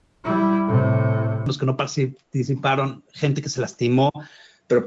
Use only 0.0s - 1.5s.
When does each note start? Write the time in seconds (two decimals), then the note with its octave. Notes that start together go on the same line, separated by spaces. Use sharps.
0.24 G3 E4
0.67 A2 C3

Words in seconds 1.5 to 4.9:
los que no participaron, gente que se lastimó, pero